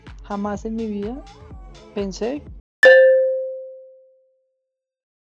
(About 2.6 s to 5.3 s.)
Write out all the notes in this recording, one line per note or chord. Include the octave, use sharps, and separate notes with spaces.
C5 A6